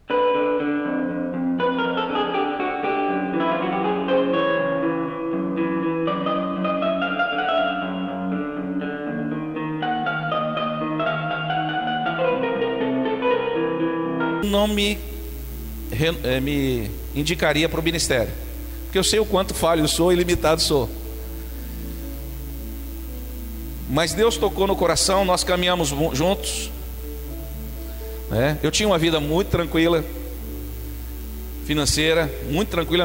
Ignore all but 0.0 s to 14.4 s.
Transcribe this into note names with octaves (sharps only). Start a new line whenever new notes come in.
D3 B4
D3
D3
F2
F2
F2
F2 B4
A#4
F2
A4
D3
G#4
D3 G4
D3 F#4
D3 G4
F#2
E3
E4
F4
F#2 F#4
G4
F#2 G#4
C#3 C5
E3 C#5
C#3
E3
E3
F#2
E3
E3
F#2 D5
D#5
F#2
F#2
D#5
F#2 E5
F5
D3
F5
D3
F#5
E5
F#2 F5
F#2
F#2
D3
F#2
D3
D#2
D#3
D#3
D#2 F#5
D#3 F5
D#2 D#5
D#2 D#5
D#3
E5
D#3 F5
D#3 F5
F#5
D#3
F#5
D#2
F#5
E3 F5
C5
B4
C2
A#4
C2
A#4
C3 A4
C2 A4
B4
C2 A#4
E3
E3
C2
A#4